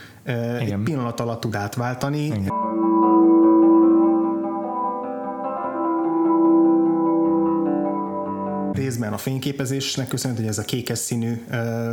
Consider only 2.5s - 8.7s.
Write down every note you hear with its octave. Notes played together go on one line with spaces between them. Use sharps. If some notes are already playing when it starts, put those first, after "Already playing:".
Already playing: G3 A3
A2
G3
A2 B3
G3
A2
G3
C3 C4
G3
C3
G3
C3 B3
G3
C3
G3
G3 C4
F4
C3 E4
C3 F4
G4
E3 F4
G3 E4
C3
C3
E3
G3
G2
G2
D3
G3
G2
G2
D3